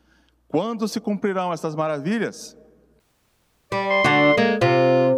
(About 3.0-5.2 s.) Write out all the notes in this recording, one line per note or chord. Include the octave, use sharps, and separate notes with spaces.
G3 D5
C6
D3 D4 F#4
G#3 A#3
C3 F4